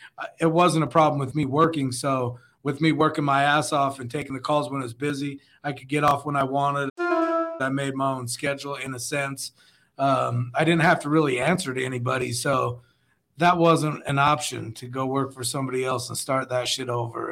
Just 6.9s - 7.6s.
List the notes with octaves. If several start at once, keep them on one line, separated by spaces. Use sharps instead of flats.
F4
E4
E4